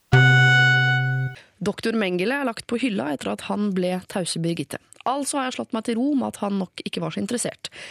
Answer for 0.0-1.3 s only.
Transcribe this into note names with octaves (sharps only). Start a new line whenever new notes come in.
C3 F#5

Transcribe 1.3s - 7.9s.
Doktor Mengele er lagt på hylla etter at han ble tause Birgitte. Altså har jeg slått meg til ro med at han nok ikke var så interessert.